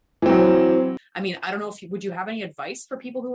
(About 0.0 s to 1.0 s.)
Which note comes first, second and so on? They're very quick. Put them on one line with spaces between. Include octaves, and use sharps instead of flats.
E3 C4 F#3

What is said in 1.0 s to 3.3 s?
I mean, I don't know if you would you have any advice for people who